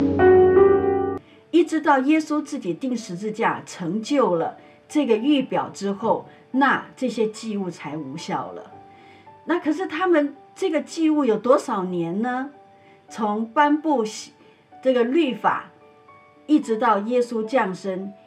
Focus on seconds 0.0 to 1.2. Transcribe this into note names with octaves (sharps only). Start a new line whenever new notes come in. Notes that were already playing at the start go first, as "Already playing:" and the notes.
Already playing: F#2 D#3 G#3 C#4
F#4
G4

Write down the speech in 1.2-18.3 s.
一直到耶稣自己钉十字架成就了这个预表之后，那这些祭物才无效了。那可是他们这个祭物有多少年呢？从颁布这个律法，一直到耶稣降生，